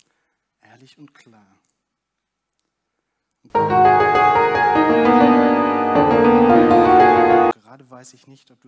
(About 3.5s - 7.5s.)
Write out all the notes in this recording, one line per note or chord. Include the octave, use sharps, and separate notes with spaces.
G#2 D#3 A#4
F#4
G#4
G#4
G#4
A#4
G#4
D#4
A#3
B3
D4
F2 D3 D4
A#3
B3
F4
D#4
F4
F#4
G#4
F4
F4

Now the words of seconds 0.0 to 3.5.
ehrlich und klar. Und